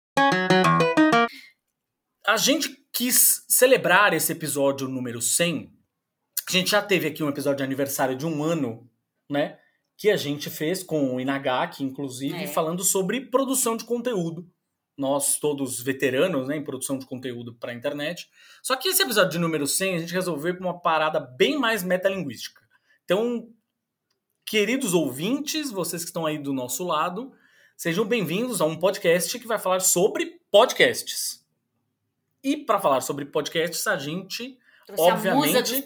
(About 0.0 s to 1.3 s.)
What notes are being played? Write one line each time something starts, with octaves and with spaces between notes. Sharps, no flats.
C#4
F#3
F#3
E2
B4
D#4
A#3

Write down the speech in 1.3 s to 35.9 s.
A gente quis celebrar esse episódio número 100. A gente já teve aqui um episódio de aniversário de um ano, né? Que a gente fez com o Inagaki, inclusive, é. falando sobre produção de conteúdo nós todos veteranos né, em produção de conteúdo para a internet. Só que esse episódio de número 100 a gente resolveu uma parada bem mais metalinguística. Então, queridos ouvintes, vocês que estão aí do nosso lado, sejam bem-vindos a um podcast que vai falar sobre podcasts. E para falar sobre podcasts, a gente obviamente